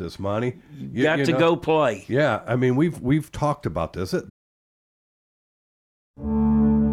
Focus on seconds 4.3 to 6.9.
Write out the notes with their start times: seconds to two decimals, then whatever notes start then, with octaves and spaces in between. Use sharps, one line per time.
6.20 D2 D3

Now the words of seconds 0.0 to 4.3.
this, Monty. You got to go play. Yeah, I mean we've we've talked about this. It,